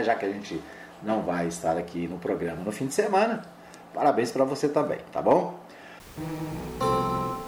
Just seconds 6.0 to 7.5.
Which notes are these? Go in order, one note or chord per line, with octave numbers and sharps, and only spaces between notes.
D#3 E3
B1
C2 B2 F3 C4 A4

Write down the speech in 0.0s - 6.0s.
Já que a gente não vai estar aqui no programa no fim de semana, parabéns para você também, tá bom?